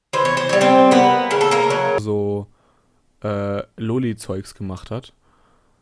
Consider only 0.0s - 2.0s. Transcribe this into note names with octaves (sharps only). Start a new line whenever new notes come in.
E3 C5
C#5
C5
G3 C#5
C4 C5
A#3 B3 B4
C#3 A#4
A4
A#3 A#4
F#3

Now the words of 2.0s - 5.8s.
so äh, Loli-Zeugs gemacht hat,